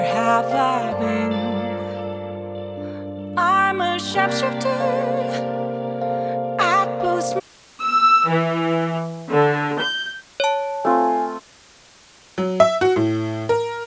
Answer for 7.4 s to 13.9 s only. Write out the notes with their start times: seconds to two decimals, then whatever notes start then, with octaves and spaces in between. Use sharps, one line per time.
7.82 E6
8.29 E3
9.31 D3
9.80 G6
10.40 C#5 A5
10.85 A3 C4 F4 G#5
12.38 F#3
12.60 E5
12.81 F#4
12.96 A2
13.49 A#4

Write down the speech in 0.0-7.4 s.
have I been? I'm a shapeshifter